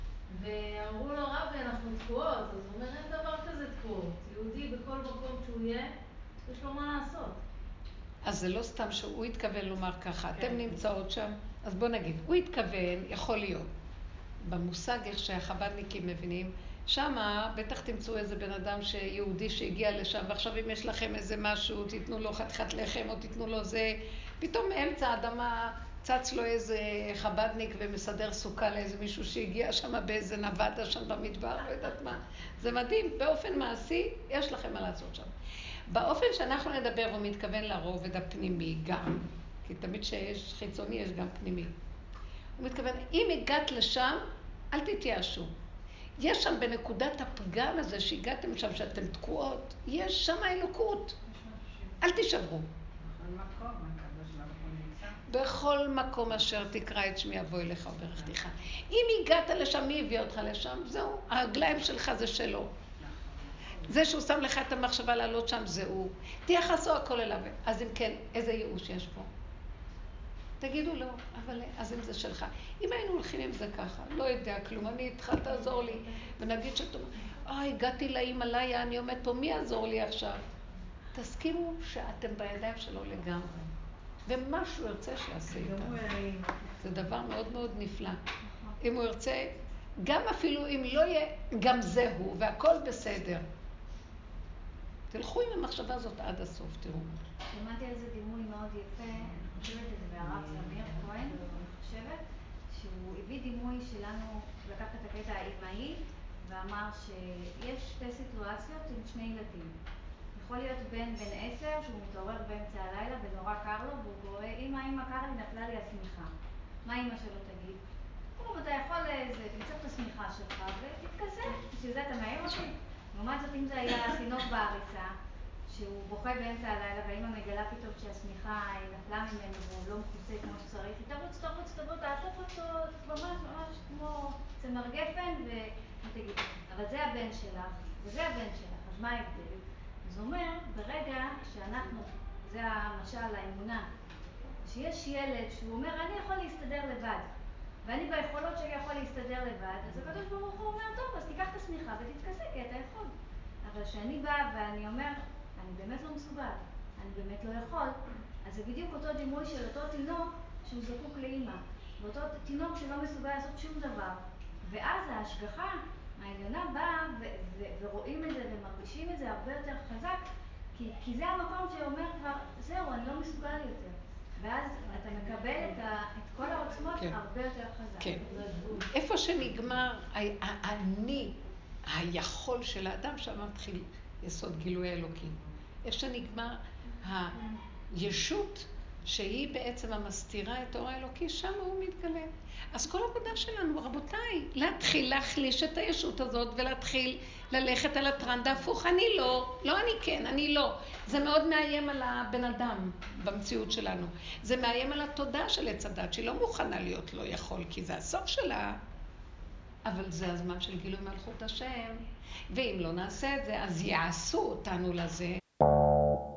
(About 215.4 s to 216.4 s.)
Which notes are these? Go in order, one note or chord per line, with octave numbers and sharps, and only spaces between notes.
D2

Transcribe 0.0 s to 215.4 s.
ואמרו לו, רבי, אנחנו תקועות. אז הוא אומר, אין דבר כזה תקועות. יהודי בכל מקום שהוא יהיה, יש לו מה לעשות. אז זה לא סתם שהוא התכוון לומר ככה, כן. אתם נמצאות שם, אז בוא נגיד, הוא התכוון, יכול להיות. במושג איך שהחב"דניקים מבינים, שמה בטח תמצאו איזה בן אדם שיהודי שהגיע לשם, ועכשיו אם יש לכם איזה משהו, תיתנו לו חתיכת לחם או תיתנו לו זה, פתאום מאמצע האדמה צץ לו איזה חב"דניק ומסדר סוכה לאיזה מישהו שהגיע שם באיזה נבדה שם במדבר, לא יודעת מה. זה מדהים, באופן מעשי, יש לכם מה לעשות שם. באופן שאנחנו נדבר, הוא מתכוון לרובד הפנימי גם, כי תמיד כשיש חיצוני יש גם פנימי. הוא מתכוון, אם הגעת לשם, אל תתייאשו. יש שם בנקודת הפגם הזה שהגעתם שם, שאתם תקועות, יש שם אלוקות. אל תישברו. בכל מקום, אשר תקרא את שמי אבוא אליך וברכתיך. אם הגעת לשם, מי הביא אותך לשם? זהו, הרגליים שלך זה שלו. זה שהוא שם לך את המחשבה לעלות שם, זה הוא. תייחסו הכל אליו. אז אם כן, איזה ייאוש יש פה? תגידו לו, אבל אז אם זה שלך. אם היינו הולכים עם זה ככה, לא יודע כלום, אני איתך, תעזור לי. ונגיד שאתה אומר, אה, הגעתי להימאליה, אני עומד פה, מי יעזור לי עכשיו? תסכימו שאתם בידיים שלו לגמרי. ומה שהוא ירצה שיעשה איתם. זה דבר מאוד מאוד נפלא. אם הוא ירצה, גם אפילו אם לא יהיה, גם זה הוא, והכל בסדר. תלכו עם המחשבה הזאת עד הסוף, תראו. שמעתי על זה דימוי מאוד יפה, חושבת את זה מהרב זמיר כהן, אני חושבת, שהוא הביא דימוי שלנו, לקח את הקטע האימהי ואמר שיש שתי סיטואציות עם שני ילדים. יכול להיות בן בן עשר שהוא מתעורר באמצע הלילה ונורא קר לו והוא קורא, אמא, אמא, קר לי, נפלה לי השמיכה. מה אמא שלו תגיד? כלום, אתה יכול, זה, תמצא את השמיכה שלך ותתכסה, בשביל זה אתה מאיים אותי. לעומת זאת, אם זה היה תינוק בעריסה, שהוא בוכה באמצע הלילה, והאמא מגלה פתאום שהשמיכה נפלה ממנו והוא לא מכוסה כמו שצריך, היא תרוץ, תרוץ, תבוא, תעטוף אותו, ממש ממש כמו צמר גפן, ותגיד, אבל זה הבן שלך, וזה הבן שלך, אז מה ההבדל? אז הוא אומר, ברגע שאנחנו, זה המשל, האמונה, שיש ילד שהוא אומר, אני יכול להסתדר לבד, ואני ביכולות שלי יכול להסתדר לבד, אז הקדוש ברוך הוא אומר, טוב, אז תיקח את השמיכה ותתכסה, כי אתה יכול. אבל כשאני באה ואני אומר, אני באמת לא מסוגל, אני באמת לא יכול, אז זה בדיוק אותו דימוי של אותו תינוק שהוא זקוק לאימא, ואותו תינוק שלא מסוגל לעשות שום דבר. ואז ההשגחה העליונה באה ו- ו- ורואים את זה ומרגישים את זה הרבה יותר חזק, כי, כי זה המקום שאומר כבר, זהו, אני לא מסוגל יותר. ואז אתה מקבל את, ה, את כל העוצמות כן. הרבה יותר חזק. כן. איפה שנגמר האני, היכול של האדם, שם מתחיל יסוד גילוי האלוקים. איפה שנגמר הישות שהיא בעצם המסתירה את האור האלוקי, שם הוא מתגלה. אז כל העבודה שלנו, רבותיי, להתחיל להחליש את הישות הזאת ולהתחיל ללכת על הטרנד ההפוך. אני לא, לא אני כן, אני לא. זה מאוד מאיים על הבן אדם במציאות שלנו. זה מאיים על התודעה של עץ הדת, שהיא לא מוכנה להיות לא יכול, כי זה הסוף שלה. אבל זה הזמן של גילוי מלכות השם, ואם לא נעשה את זה, אז יעשו אותנו לזה.